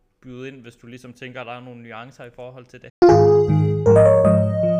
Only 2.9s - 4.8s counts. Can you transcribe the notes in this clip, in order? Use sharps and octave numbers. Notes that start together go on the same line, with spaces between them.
F4
G#2 D#3 G#4
G#2 D#3
G#2 F3 A#4
D#5
C#5
G#2 F3 D#5
F3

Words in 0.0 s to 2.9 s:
byde ind, hvis du ligesom tænker, at der er nogle nuancer i forhold til det